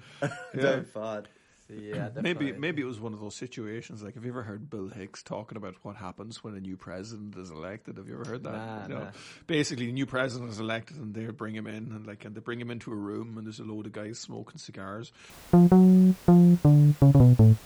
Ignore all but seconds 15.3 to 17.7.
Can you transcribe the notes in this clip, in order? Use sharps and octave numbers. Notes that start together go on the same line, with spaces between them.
F3
F#3
F3
D3
C#3
C#3
B2
A2